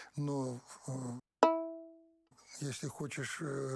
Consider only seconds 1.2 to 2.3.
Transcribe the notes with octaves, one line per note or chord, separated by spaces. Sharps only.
E4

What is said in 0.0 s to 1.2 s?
Но э,